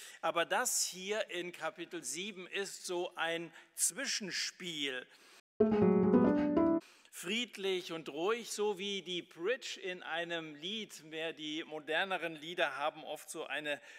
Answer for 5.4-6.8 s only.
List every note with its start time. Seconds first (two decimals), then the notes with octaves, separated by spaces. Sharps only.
5.60 A3
5.71 G#3
5.82 F#3
6.03 G#3
6.14 B3
6.24 D4
6.57 E4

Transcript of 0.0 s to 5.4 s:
Aber das hier in Kapitel 7 ist so ein Zwischenspiel